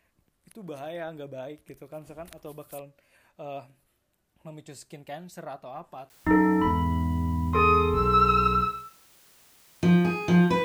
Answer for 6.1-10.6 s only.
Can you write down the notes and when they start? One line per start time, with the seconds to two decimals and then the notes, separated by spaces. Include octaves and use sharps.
6.27 F#2 D#4 A4
6.62 E2 G#2 B5
7.53 G#4 A4 C6 D#6
7.93 B1 E6
9.83 F3
10.05 G#4
10.28 F3
10.50 B4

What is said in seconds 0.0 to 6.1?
itu bahaya nggak baik gitu kan. Misalkan atau bakal uh, memicu skin cancer atau apa.